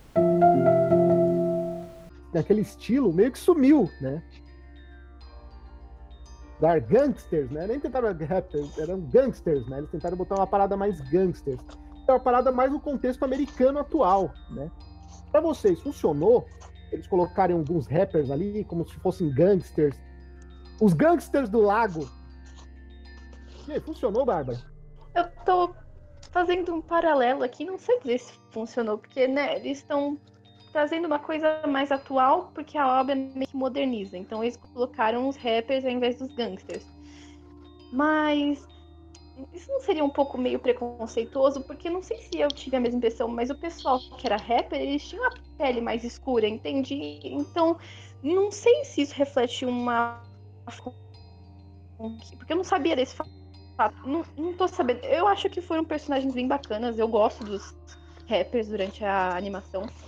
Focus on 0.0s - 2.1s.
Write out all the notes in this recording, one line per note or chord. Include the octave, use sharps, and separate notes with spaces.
F3 E5
F5
C3
E5
F3 E5
E5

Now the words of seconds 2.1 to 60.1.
naquele estilo meio que sumiu, né? Dar gangsters, né? Nem tentaram rappers, eram gangsters, né? Eles tentaram botar uma parada mais gangsters. É uma parada mais no contexto americano atual, né? Para vocês, funcionou? Eles colocarem alguns rappers ali como se fossem gangsters. Os gangsters do lago. E aí, funcionou, Bárbara? Eu tô fazendo um paralelo aqui, não sei dizer se funcionou, porque né, eles estão trazendo uma coisa mais atual, porque a obra meio que moderniza. Então eles colocaram os rappers ao invés dos gangsters. Mas isso não seria um pouco meio preconceituoso, porque não sei se eu tive a mesma impressão, mas o pessoal que era rapper, eles tinham a pele mais escura, entende? Então, não sei se isso reflete uma. Porque eu não sabia desse fato. Não, não tô sabendo. Eu acho que foram personagens bem bacanas. Eu gosto dos rappers durante a animação.